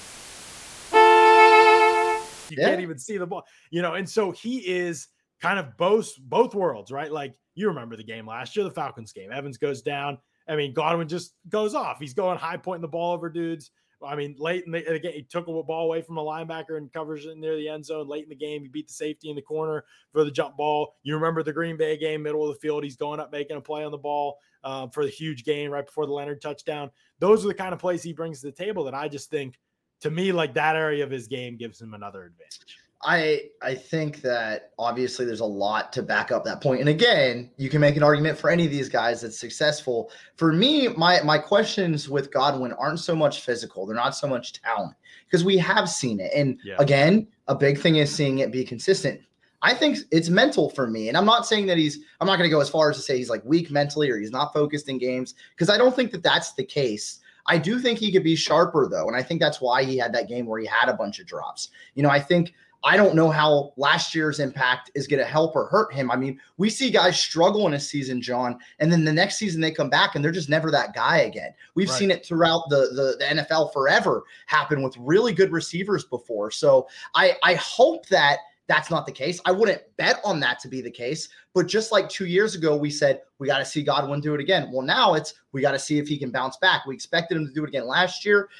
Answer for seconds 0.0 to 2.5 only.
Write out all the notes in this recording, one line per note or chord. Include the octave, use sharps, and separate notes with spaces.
F4 A4